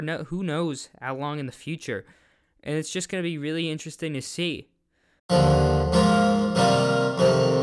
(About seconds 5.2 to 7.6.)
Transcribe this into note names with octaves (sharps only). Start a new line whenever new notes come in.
D#2 D3 F3
G#2 F3 A#3 F4
C3 D#3 G3 A#3 F4
F2 C3 D#3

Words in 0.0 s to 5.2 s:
no, who knows how long in the future, and it's just gonna be really interesting to see.